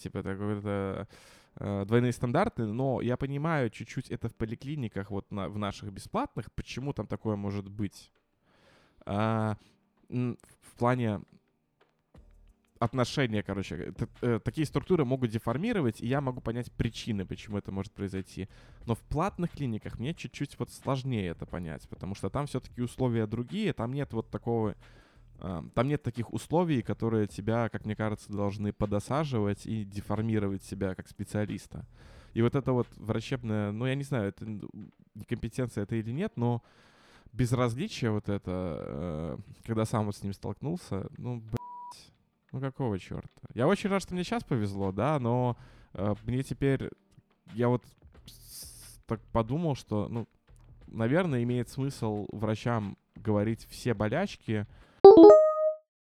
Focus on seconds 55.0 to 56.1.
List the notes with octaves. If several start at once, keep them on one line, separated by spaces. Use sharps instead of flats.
G4
A4
E4
G#4
D#5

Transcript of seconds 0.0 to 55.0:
Типа, это какой-то э, двойные стандарты, но я понимаю чуть-чуть это в поликлиниках, вот на, в наших бесплатных, почему там такое может быть. А, в плане отношения, короче, э, такие структуры могут деформировать, и я могу понять причины, почему это может произойти. Но в платных клиниках мне чуть-чуть вот сложнее это понять, потому что там все-таки условия другие, там нет вот такого там нет таких условий, которые тебя, как мне кажется, должны подосаживать и деформировать себя как специалиста. И вот это вот врачебное, ну, я не знаю, это некомпетенция это или нет, но безразличие вот это, э, когда сам вот с ним столкнулся, ну, блядь, ну какого черта? Я очень рад, что мне сейчас повезло, да, но э, мне теперь, я вот так подумал, что, ну, наверное, имеет смысл врачам говорить все болячки,